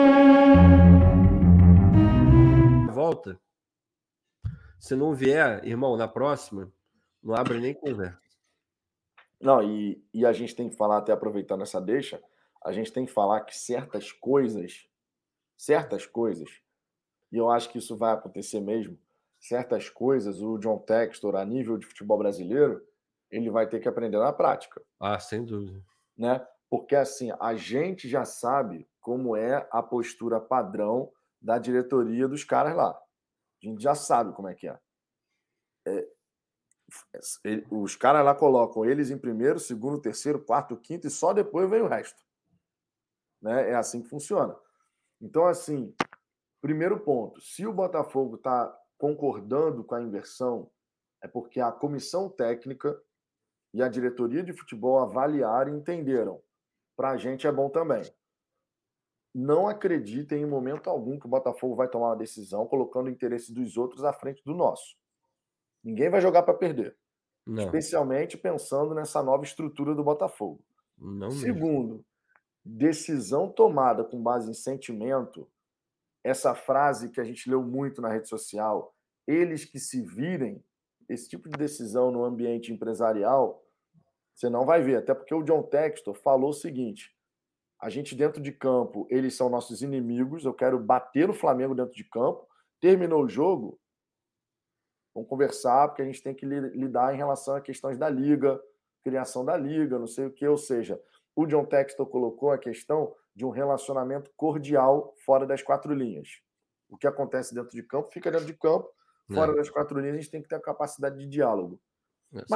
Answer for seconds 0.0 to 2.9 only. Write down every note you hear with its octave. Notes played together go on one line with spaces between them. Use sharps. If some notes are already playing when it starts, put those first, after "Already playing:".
Already playing: C#4
F2
F2
F#1 F#2
G1 G2
F2
F2
G1 G2
G#1 G#2 D#4
B1 B2
C2 C3 E4
C2 C3
C3
B2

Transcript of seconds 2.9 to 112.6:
volta, se não vier, irmão, na próxima, não abre nem conversa. Não, e, e a gente tem que falar, até aproveitando essa deixa, a gente tem que falar que certas coisas, certas coisas, e eu acho que isso vai acontecer mesmo, certas coisas, o John Textor, a nível de futebol brasileiro, ele vai ter que aprender na prática. Ah, sem dúvida. Né? Porque assim, a gente já sabe como é a postura padrão da diretoria dos caras lá. A gente já sabe como é que é. é os caras lá colocam eles em primeiro, segundo, terceiro, quarto, quinto e só depois vem o resto. Né? É assim que funciona. Então, assim, primeiro ponto: se o Botafogo está concordando com a inversão, é porque a comissão técnica e a diretoria de futebol avaliaram e entenderam. Para a gente é bom também. Não acreditem em momento algum que o Botafogo vai tomar uma decisão colocando o interesse dos outros à frente do nosso. Ninguém vai jogar para perder. Não. Especialmente pensando nessa nova estrutura do Botafogo. Não Segundo, mesmo. decisão tomada com base em sentimento, essa frase que a gente leu muito na rede social, eles que se virem, esse tipo de decisão no ambiente empresarial, você não vai ver. Até porque o John Textor falou o seguinte: a gente dentro de campo, eles são nossos inimigos, eu quero bater no Flamengo dentro de campo. Terminou o jogo, vamos conversar, porque a gente tem que lidar em relação a questões da liga, criação da liga, não sei o que. Ou seja, o John Textor colocou a questão de um relacionamento cordial fora das quatro linhas. O que acontece dentro de campo fica dentro de campo, Fora é. das quatro linhas, a gente tem que ter a capacidade de diálogo. Só